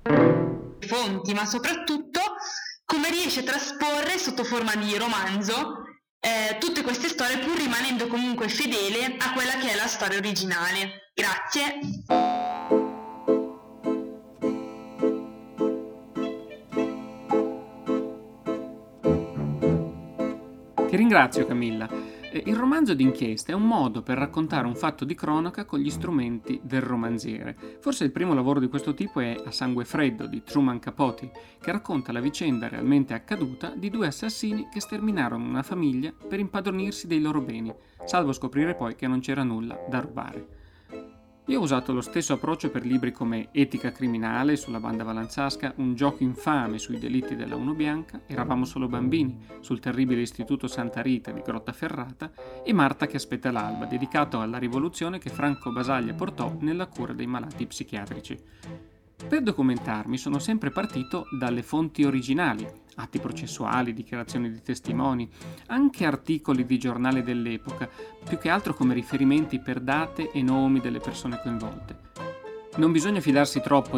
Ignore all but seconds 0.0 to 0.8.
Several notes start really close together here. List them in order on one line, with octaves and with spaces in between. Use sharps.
A#3 D3 C4 B2 E3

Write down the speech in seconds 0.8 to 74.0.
fonti, ma soprattutto come riesci a trasporre sotto forma di romanzo eh, tutte queste storie pur rimanendo comunque fedele a quella che è la storia originale. Grazie. Ti ringrazio Camilla. Eh, il romanzo d'inchiesta è un modo per raccontare un fatto di cronaca con gli strumenti del romanziere. Forse il primo lavoro di questo tipo è A sangue freddo di Truman Capote, che racconta la vicenda realmente accaduta di due assassini che sterminarono una famiglia per impadronirsi dei loro beni, salvo scoprire poi che non c'era nulla da rubare. Io ho usato lo stesso approccio per libri come Etica criminale sulla banda valanzasca, Un gioco infame sui delitti della Uno Bianca, Eravamo solo bambini sul terribile istituto Santa Rita di Grottaferrata e Marta che aspetta l'alba, dedicato alla rivoluzione che Franco Basaglia portò nella cura dei malati psichiatrici. Per documentarmi sono sempre partito dalle fonti originali, atti processuali, dichiarazioni di testimoni, anche articoli di giornale dell'epoca, più che altro come riferimenti per date e nomi delle persone coinvolte. Non bisogna fidarsi troppo